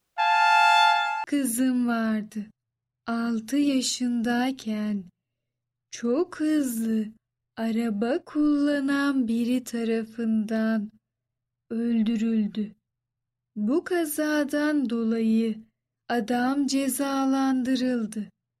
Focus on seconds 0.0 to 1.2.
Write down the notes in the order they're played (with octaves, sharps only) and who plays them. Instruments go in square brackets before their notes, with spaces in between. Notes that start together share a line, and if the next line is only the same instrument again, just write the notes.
[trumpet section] F5 G#5 A5